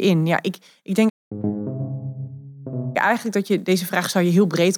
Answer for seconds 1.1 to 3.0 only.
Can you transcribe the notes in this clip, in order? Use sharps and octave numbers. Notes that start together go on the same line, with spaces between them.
G#2
G#2
C3
C#3
C3
B2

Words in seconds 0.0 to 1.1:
in? Ja, ik, ik denk